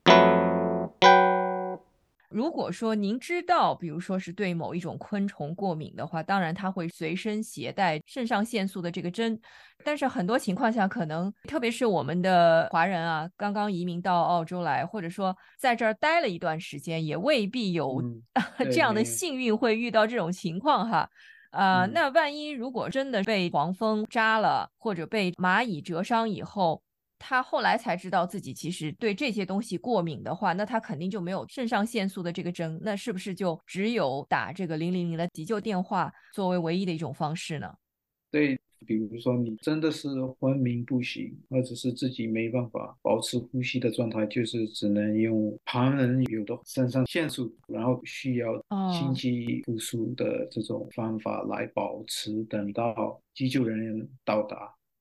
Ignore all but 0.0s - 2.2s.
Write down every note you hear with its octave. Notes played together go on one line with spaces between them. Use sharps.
F2 F#3 A3 B4
F#3 B4 G5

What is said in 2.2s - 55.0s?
如果说您知道，比如说是对某一种昆虫过敏的话，当然它会随身携带肾上腺素的这个针。但是很多情况下，可能特别是我们的华人啊，刚刚移民到澳洲来，或者说在这儿待了一段时间，也未必有这样的幸运会遇到这种情况哈。啊，那万一如果真的被黄蜂扎了，或者被蚂蚁蛰伤以后，他后来才知道自己其实对这些东西过敏的话，那他肯定就没有肾上腺素的这个针，那是不是就只有打这个零零零的急救电话作为唯一的一种方式呢？对，比如说你真的是昏迷不醒，或者是自己没办法保持呼吸的状态，就是只能用旁人有的肾上腺素，然后需要心肌复苏的这种方法来保持，等到急救人员到达。